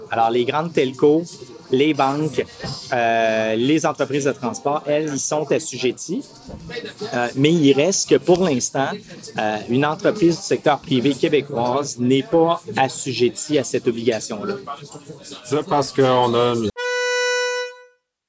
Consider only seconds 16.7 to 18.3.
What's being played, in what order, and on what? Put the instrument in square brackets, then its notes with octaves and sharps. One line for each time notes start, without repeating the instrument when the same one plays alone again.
[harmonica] B4